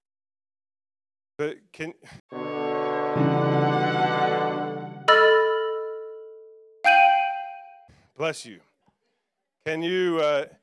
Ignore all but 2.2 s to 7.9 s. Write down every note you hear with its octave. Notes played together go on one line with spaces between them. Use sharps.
B2 D3 C#5
C#3 E3 G3 D#4 F#5
A4 D#5 B5 E6 F6 A6
F5 G5 G6 D#7 F#7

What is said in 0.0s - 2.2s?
But can,